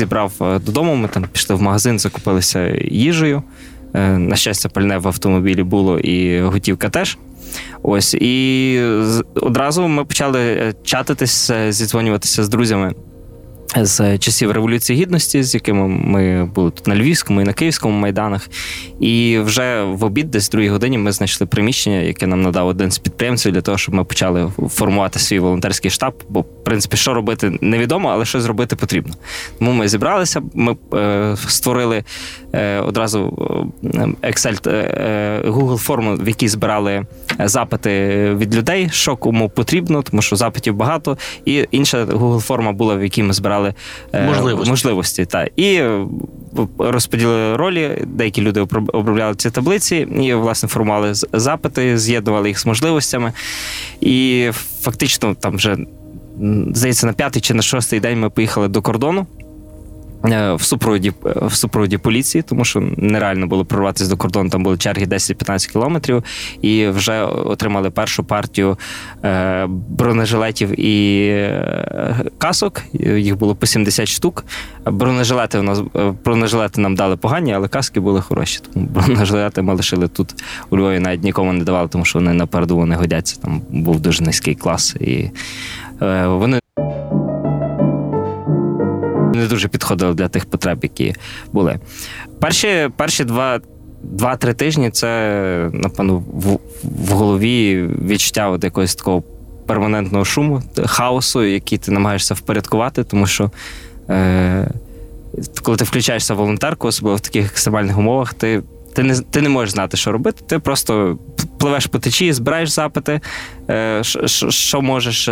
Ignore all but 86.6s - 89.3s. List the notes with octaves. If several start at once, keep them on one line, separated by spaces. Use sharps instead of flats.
D2 D5
C#5
D3 G3 C4 E4 D5
D#5
D2 E5
E5
D3 G3 C4 E4 D5
G2 A4
D3 F3 G#3 C#4
G2 A#4
A#4
D3 F3 G#3 C#4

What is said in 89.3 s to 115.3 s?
не дуже підходили для тих потреб, які були. Перші перші два. Два-три тижні це, напевно, в в голові відчуття от якогось такого перманентного шуму, хаосу, який ти намагаєшся впорядкувати, тому що е, коли ти включаєшся в волонтерку, особливо в таких екстремальних умовах, ти ти, не ти не можеш знати, що робити. Ти просто пливеш по течії, збираєш запити, е, що можеш,